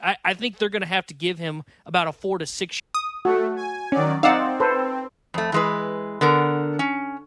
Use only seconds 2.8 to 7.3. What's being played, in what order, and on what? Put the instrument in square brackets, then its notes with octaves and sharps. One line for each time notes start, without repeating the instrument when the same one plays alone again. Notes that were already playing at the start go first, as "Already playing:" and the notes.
[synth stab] D#6
[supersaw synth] A3 [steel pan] F#4
[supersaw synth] G#5
[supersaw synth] D#3 F#3 D5 [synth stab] C#4
[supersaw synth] C4 [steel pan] D#4 D5 E6 [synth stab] F5 F#5
[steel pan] A4 B4 C5
[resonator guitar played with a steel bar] F2 A3
E3 G#3 B4
D3 B3 A#4
C#4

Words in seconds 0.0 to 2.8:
I, I think they're going to have to give him about a four to six